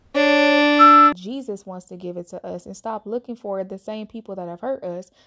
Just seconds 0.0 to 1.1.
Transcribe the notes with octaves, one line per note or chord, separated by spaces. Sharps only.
D4 C#5
E6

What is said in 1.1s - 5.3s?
Jesus wants to give it to us and stop looking for the same people that have hurt us